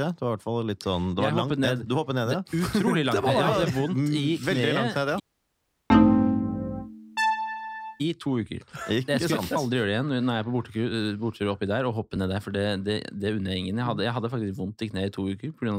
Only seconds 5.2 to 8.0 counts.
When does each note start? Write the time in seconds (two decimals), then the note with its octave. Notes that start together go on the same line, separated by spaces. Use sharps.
5.90 A1 G2 A3 C4 D#4
7.17 A5